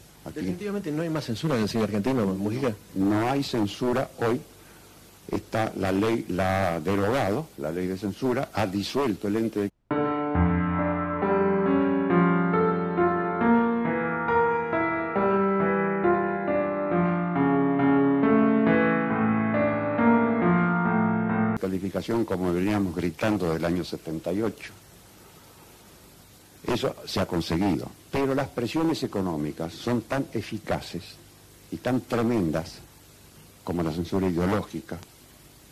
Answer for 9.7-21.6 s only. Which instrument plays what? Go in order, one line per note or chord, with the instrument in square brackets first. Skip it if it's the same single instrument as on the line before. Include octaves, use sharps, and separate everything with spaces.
[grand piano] D3
F2
D4
G3
C#4
F3
A4
F4
A#3
E3
A#4
E4
G3
E3
F4
D4
F3
C#3
C#3
A3
E3
A2
D4
A#3
F3
A2
A2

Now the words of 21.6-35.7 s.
calificación como veníamos gritando del año 78 eso se ha conseguido. Pero las presiones económicas son tan eficaces y tan tremendas como la censura ideológica